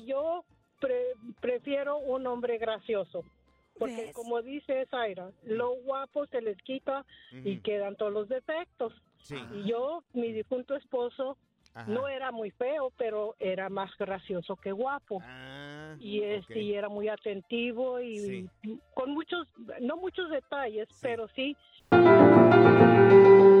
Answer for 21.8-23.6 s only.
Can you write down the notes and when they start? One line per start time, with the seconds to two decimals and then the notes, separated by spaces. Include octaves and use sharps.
21.92 A#2 F4
22.05 G3 E4
22.19 A#2 D4
22.32 A#2 E4
22.51 G3 F4
22.65 A#2
22.80 A#2
22.95 G3
23.10 G3
23.25 G3
23.39 G3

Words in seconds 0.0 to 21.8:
Y yo pre- prefiero un hombre gracioso. Porque ¿Ves? como dice Zaira, lo guapo se les quita y quedan todos los defectos. Sí. Y yo, mi difunto esposo, Ajá. No era muy feo, pero era más gracioso que guapo. Ah, y este y era muy atentivo y con muchos no muchos detalles pero sí